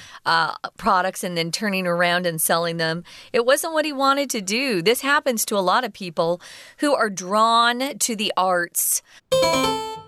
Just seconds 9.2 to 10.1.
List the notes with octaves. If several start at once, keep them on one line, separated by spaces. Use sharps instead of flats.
C5
E4
C4
A4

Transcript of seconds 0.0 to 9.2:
uh, products and then turning around and selling them. It wasn't what he wanted to do. This happens to a lot of people who are drawn to the arts,